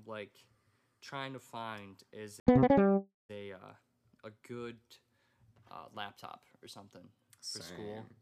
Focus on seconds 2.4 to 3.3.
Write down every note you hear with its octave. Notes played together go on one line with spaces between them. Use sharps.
B3
C3
B3
C#4
G3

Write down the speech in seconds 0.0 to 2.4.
like trying to find is